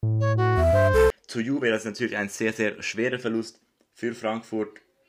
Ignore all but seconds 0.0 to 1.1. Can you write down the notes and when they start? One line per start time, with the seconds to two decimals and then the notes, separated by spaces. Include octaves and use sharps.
0.03 A2
0.20 C#5
0.37 F#4
0.57 E2 E5
0.73 G2 C5
0.94 C2 A4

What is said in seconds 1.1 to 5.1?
zu Juve, das ist natürlich ein sehr, sehr schwerer Verlust für Frankfurt,